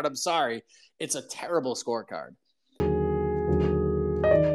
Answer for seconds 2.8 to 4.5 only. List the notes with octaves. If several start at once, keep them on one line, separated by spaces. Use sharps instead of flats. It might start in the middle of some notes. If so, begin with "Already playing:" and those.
Already playing: D#2 D3 F#3 G#4
D#2 D3 F#3
D#5
D#3 D5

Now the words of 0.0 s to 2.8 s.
I'm sorry. It's a terrible scorecard.